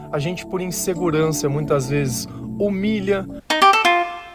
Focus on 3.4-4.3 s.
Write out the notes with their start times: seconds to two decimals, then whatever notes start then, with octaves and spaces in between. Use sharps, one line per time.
3.50 D#4
3.62 G4
3.73 A4
3.85 F4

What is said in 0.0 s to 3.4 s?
a gente por insegurança muitas vezes humilha,